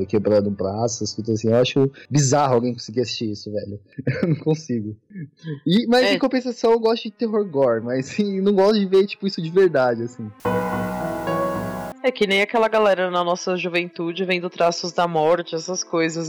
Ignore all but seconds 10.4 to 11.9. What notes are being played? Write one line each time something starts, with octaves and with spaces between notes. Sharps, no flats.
B1 B4
B1
E3
E3 C#5
B1